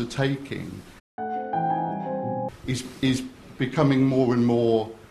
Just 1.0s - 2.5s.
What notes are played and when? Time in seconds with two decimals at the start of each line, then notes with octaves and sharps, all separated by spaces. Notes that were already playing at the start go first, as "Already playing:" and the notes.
1.18 A3 F#5
1.36 C4
1.53 E3 G5
1.70 D#4 G#5
1.88 G3
2.05 C4
2.23 B2